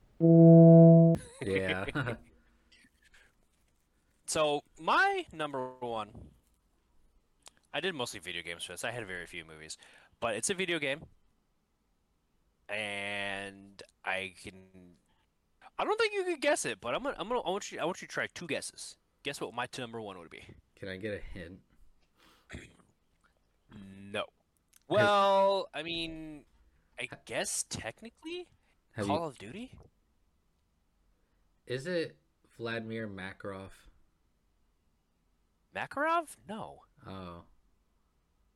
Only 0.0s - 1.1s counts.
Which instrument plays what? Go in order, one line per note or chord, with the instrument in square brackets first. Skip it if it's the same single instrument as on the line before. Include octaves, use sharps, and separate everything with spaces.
[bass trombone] E3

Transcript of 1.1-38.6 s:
yeah. So my number one, I did mostly video games for this. I had very few movies, but it's a video game, and I can. I don't think you could guess it, but I'm gonna. I'm gonna. I want you. I want you to try two guesses. Guess what my number one would be? Can I get a hint? No. Well, I mean, I guess technically, Have Call you, of Duty. is it Vladimir Makarov? Makarov? No. Oh.